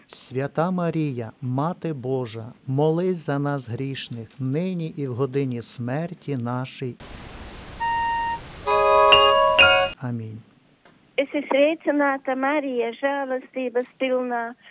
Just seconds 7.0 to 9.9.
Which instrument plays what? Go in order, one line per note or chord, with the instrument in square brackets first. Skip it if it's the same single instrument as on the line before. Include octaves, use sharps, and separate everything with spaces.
[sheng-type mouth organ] A#5
[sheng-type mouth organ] G#4 D#6 [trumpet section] C#5 [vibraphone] D#5 B5
[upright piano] F7
[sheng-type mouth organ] C#5 F#5 [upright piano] F6 D#7 F7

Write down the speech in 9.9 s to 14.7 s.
Амінь. Es esmu sveicināta Marija, žēlastības pilnā.